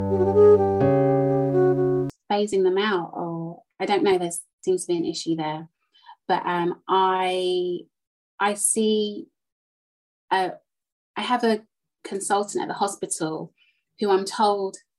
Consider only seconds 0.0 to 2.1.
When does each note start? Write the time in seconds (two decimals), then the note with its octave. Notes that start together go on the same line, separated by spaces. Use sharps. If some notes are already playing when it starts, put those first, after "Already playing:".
Already playing: G2
0.10 G4
0.18 F#4
0.25 G4
0.33 G#4
0.57 G4
0.80 C#3
1.52 F#4
1.75 F#4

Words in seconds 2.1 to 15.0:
phasing them out, or I don't know. There seems to be an issue there, but um, I I see. Uh, I have a consultant at the hospital who I'm told